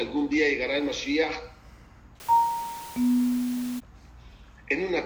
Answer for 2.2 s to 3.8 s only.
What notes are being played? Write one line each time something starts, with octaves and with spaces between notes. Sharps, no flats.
A#5
B3